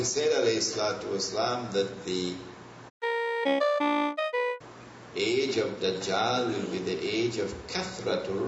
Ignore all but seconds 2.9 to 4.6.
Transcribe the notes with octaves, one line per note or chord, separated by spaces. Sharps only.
A#4
C#4
D5
D4
D#5
B4